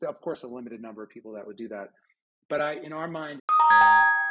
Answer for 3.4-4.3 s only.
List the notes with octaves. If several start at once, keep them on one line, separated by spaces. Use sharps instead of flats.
D#6
A#5
G#6
G5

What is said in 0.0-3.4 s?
of course, a limited number of people that would do that. But I, in our mind,